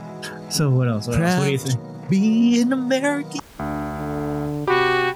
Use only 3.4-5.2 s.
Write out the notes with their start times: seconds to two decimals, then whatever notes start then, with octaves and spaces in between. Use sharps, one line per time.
3.59 D2 D4
3.96 D3
4.67 C3 F#4 G4 G5 B5